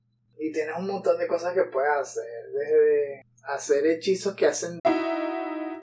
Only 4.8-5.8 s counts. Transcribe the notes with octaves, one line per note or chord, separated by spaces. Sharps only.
D#4 E4 F#4 E5